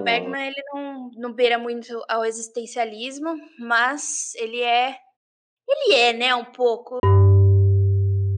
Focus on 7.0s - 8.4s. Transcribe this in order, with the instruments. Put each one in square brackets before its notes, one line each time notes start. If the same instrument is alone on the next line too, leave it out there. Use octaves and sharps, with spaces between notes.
[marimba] G2